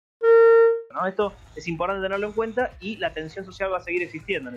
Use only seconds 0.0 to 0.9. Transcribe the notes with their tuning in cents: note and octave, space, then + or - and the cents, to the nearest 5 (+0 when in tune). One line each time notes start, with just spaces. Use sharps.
A#4 -30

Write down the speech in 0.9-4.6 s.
¿no? Esto es importante tenerlo en cuenta y la tensión social va a seguir existiendo en